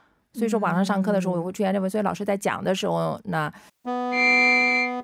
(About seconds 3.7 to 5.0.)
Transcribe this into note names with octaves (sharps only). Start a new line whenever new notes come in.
B3
C7 D7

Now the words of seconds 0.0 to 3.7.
所以说，网上上课的时候我会出现这个。所以老师在讲的时候，那